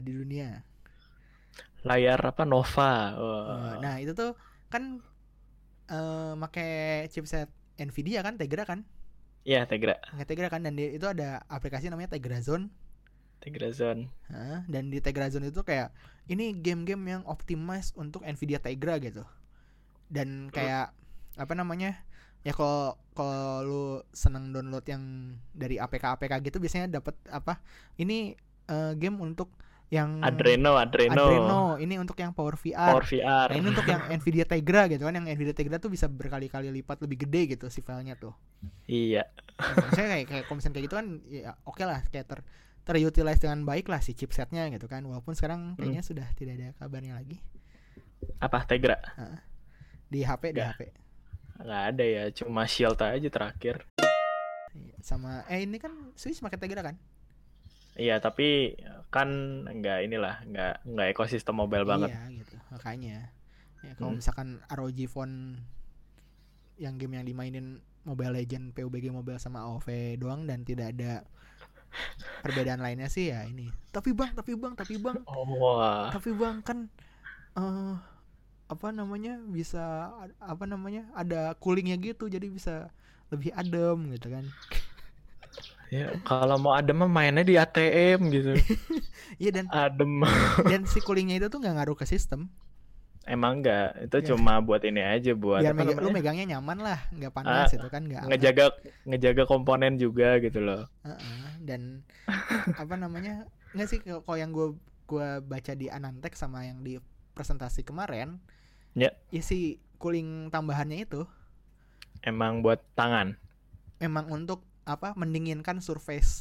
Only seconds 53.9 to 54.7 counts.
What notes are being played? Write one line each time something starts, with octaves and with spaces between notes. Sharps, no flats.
D#5 F5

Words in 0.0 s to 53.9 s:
di dunia. Layar apa Nova. Oh. Nah, itu tuh kan uh, make chipset Nvidia kan Tegra kan? Iya, Tegra. Nggak Tegra kan dan di, itu ada aplikasi namanya Tegra Zone. Tegra Zone. Nah, dan di Tegra Zone itu kayak ini game-game yang optimize untuk Nvidia Tegra gitu. Dan kayak hmm. apa namanya? Ya kalau kalau lu seneng download yang dari APK APK gitu biasanya dapat apa? Ini uh, game untuk yang Adreno, Adreno. Adreno, ini untuk yang Power VR. Power VR. Nah, ini untuk yang Nvidia Tegra gitu kan, yang Nvidia Tegra tuh bisa berkali-kali lipat lebih gede gitu si filenya tuh. Iya. Nah, saya kayak kayak komisan kayak gitu kan ya oke okay lah kayak ter terutilize dengan baik lah si chipsetnya gitu kan, walaupun sekarang kayaknya hmm. sudah tidak ada kabarnya lagi. Apa Tegra? Nah, di HP, Gak. di HP. Gak ada ya, cuma Shield aja terakhir.